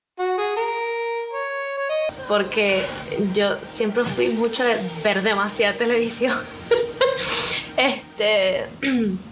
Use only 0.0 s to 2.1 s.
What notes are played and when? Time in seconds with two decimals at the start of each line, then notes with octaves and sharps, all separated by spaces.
0.19 F#4
0.38 G#4
0.57 A#4
1.33 C#5
1.77 C#5
1.89 D#5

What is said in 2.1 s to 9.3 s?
porque yo siempre fui mucho de ver demasiada televisión. este,